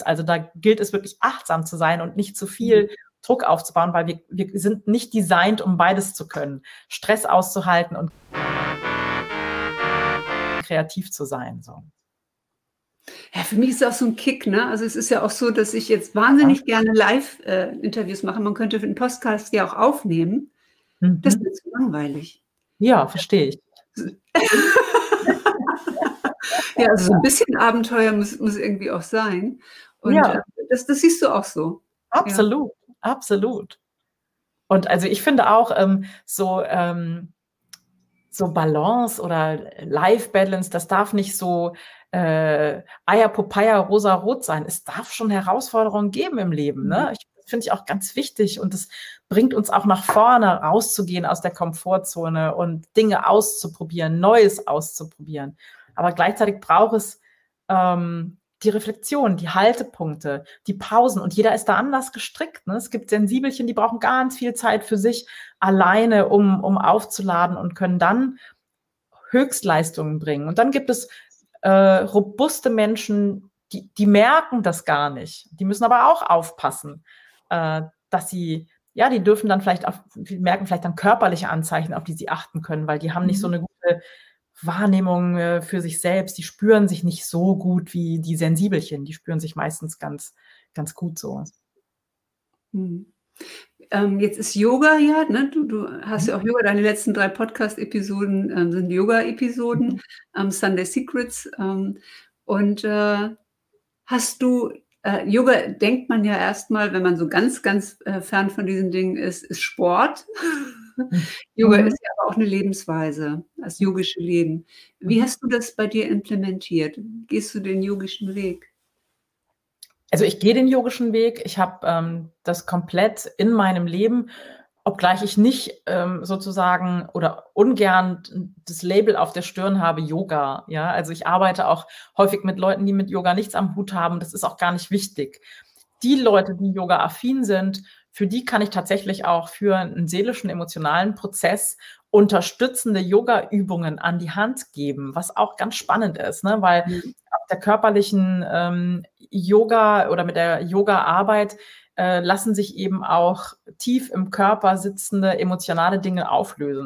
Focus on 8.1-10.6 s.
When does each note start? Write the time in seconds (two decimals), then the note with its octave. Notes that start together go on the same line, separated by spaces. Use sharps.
8.33 D2 C3 D#3 F#3 A4
8.81 E2 B2 F#3 B3 D4
9.29 D#2 D#3 G#3 A#4
9.77 D#2 D3 F#3 A#3 D4
10.26 D2 D3 F3 A3 D4 C5